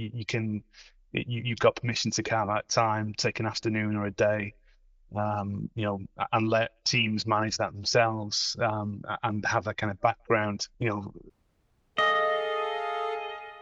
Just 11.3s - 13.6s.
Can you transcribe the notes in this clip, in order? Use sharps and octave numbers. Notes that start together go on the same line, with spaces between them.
G#4 A4 D#5 F5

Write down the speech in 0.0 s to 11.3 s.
you, you can you, you've got permission to carve out time, take an afternoon or a day, um, you know, and let teams manage that themselves um, and have that kind of background, you know,